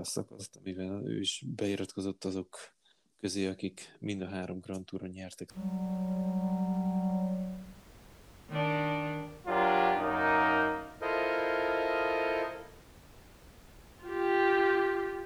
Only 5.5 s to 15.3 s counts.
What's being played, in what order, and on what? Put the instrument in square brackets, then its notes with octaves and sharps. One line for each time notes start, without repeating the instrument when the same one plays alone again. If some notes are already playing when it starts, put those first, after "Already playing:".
[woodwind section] F#3 G3
[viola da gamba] D#3 D4
[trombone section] F#3 D4 F4 G4 A#4
F#2 A#3 D#4
[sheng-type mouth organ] E4 F4 A4 A#4 C5 D#5
[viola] F4 G4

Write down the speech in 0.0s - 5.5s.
a szakaszt, amivel ő is beiratkozott azok közé, akik mind a három Grand Touron nyertek